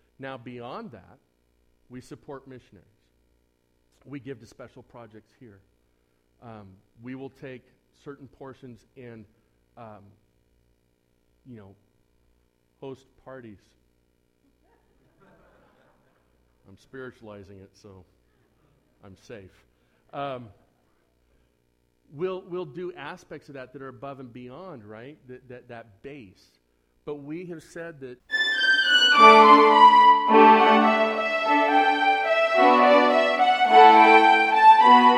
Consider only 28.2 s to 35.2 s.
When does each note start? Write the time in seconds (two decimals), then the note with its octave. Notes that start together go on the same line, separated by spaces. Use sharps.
28.33 A6
28.60 G6
28.88 F#6
29.17 A3 D4 A4 D6
29.45 C6
29.74 B5
30.30 A3 D4 G4
30.59 F#5
30.87 E5
31.15 E5
31.44 D4 A4
31.72 G5
32.28 E5
32.56 B3 D4 F#4
32.85 D5
33.14 E5
33.42 F#5
33.70 A3 E4 A4 F#5
33.99 G5
34.55 A5
34.83 B3 F#4 B5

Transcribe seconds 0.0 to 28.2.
Now, beyond that, we support missionaries. We give to special projects here. Um, we will take certain portions and, um, you know, host parties. I'm spiritualizing it, so I'm safe. Um, we'll, we'll do aspects of that that are above and beyond, right? That, that, that base. But we have said that